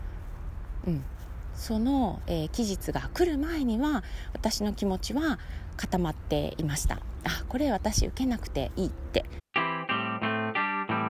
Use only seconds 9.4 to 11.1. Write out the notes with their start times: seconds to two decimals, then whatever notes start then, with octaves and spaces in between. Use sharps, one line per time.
9.56 E3 C4 E4 G4
9.89 A2 G3 C4 G4
10.22 A2 A3 C4
10.55 G3 D4 G4
10.89 A2 E3 G3 C4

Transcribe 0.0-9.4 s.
うん。その、えー期日が来る前には私の気持ちは固まっていました。あこれ私受けなくていいって